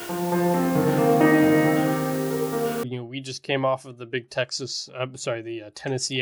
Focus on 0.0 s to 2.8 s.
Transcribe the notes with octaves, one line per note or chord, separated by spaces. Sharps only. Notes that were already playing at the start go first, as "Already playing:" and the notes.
Already playing: F4
F3
F3
C4
D#3
A#3
D#4
D#3
C4
G4
G4
A#4
A#3